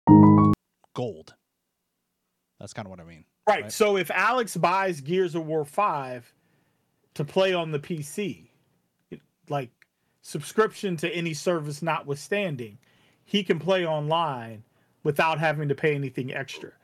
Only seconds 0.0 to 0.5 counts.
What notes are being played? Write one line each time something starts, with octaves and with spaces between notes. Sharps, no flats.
G#2 D#3 G#3 A#5
B5
C#6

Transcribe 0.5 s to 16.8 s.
gold that's kind of what i mean Right. Right. So if Alex buys Gears of War 5 to play on the PC, it- like subscription to any service notwithstanding, he can play online without having to pay anything extra.